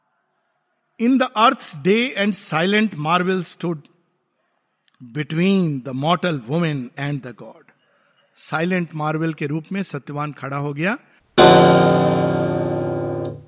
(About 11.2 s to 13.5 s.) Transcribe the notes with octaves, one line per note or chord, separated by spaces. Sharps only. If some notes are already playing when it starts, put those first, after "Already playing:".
A1 F2 D3 D#4 F#5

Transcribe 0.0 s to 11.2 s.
in the earth day and silent marvel stood between the mortal woman and the god silent marvel के रूप में सत्यवान खड़ा हो गया